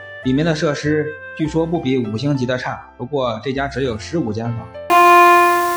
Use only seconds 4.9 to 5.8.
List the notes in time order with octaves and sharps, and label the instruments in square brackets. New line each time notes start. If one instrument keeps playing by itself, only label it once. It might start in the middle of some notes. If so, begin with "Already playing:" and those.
Already playing: [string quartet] F4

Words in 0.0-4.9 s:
里面的设施据说不比五星级的差。不过这家只有十五间房，